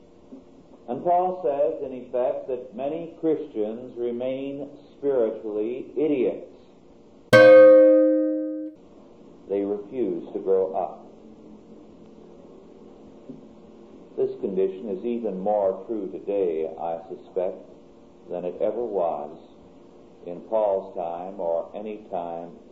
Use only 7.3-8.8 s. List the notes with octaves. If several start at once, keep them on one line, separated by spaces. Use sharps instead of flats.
D#4 C5 C#5